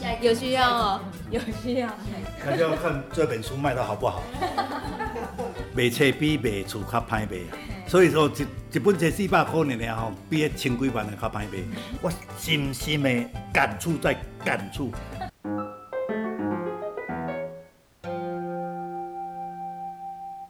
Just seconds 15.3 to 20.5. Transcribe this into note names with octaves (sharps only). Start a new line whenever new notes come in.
G#2
E6
C5
A3
F#4
G#2
F3
G#4
D#5
B4
E2
C#5
F3 G5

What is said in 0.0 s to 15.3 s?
有需要哦，有需要。那就要看这本书卖的好不好。卖册比卖厝较歹卖啊。所以说一一本这四百块呢，吼，比那千几万的较歹卖。我深深的感触在感触。